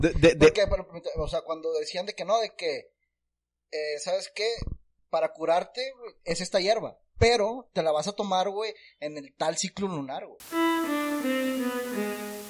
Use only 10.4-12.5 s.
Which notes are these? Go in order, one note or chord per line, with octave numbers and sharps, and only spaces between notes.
E4
D4
C4
B3
G#3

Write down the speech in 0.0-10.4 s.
De, de, de- Porque, o sea, cuando decían de que no, de que, eh, ¿sabes qué? Para curarte, güey, es esta hierba. Pero te la vas a tomar, güey, en el tal ciclo lunar, güey.